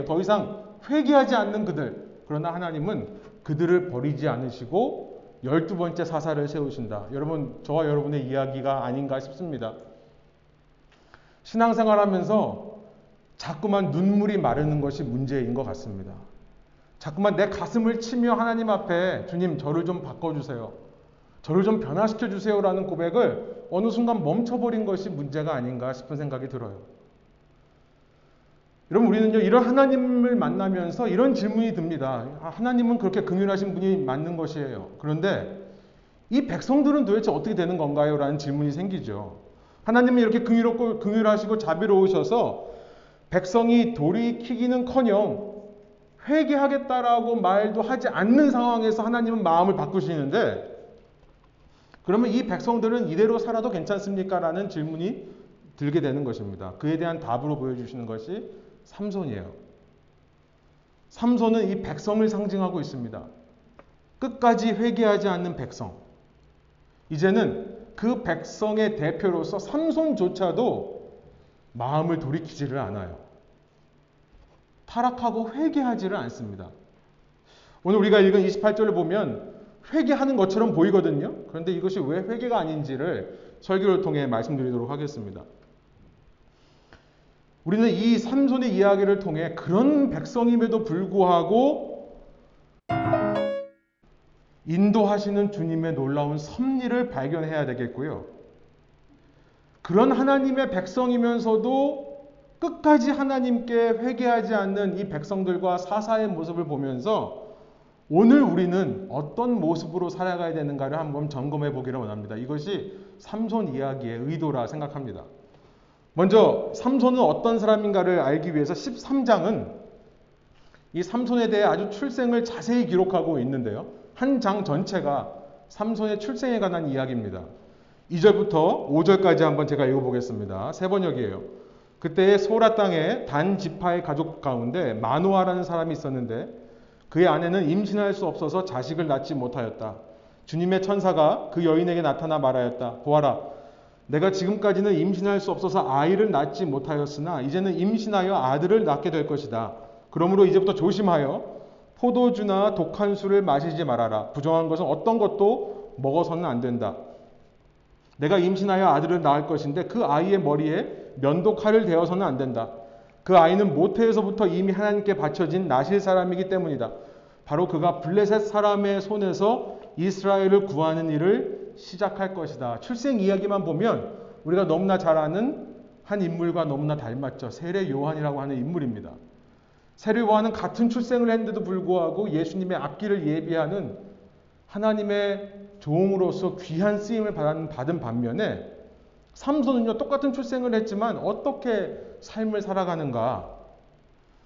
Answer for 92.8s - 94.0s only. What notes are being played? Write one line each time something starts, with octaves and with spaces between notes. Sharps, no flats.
C2 F5
C2
D#5
G#3
C#5